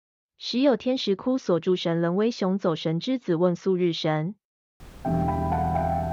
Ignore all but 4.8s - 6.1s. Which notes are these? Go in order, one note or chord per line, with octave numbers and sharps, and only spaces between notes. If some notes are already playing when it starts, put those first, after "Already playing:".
E1 E2 D3 G3 D4 E5 G5
G5 B5
F#5 A5
E5 G5